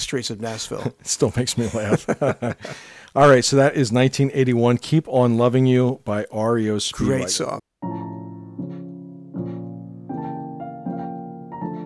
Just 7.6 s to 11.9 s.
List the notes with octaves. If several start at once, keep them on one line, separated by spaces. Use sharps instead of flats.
A2 F3 C#4 A#5
A5
A#5
C#3 F3 C#4
A#2 F3 C#4
C#3 E3 A#3 G5
A5
G5
G5
F5
C#3 F3 A#3 C#4 G5
F5
G5
A#5
D3 F3 A3 A5